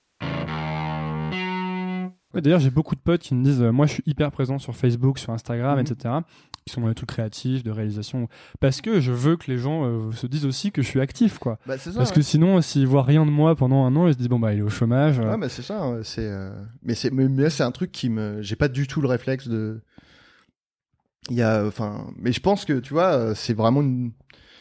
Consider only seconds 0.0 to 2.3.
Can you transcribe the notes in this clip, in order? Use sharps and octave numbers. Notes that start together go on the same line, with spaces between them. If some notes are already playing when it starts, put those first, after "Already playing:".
E2 C#3
D#2
F#3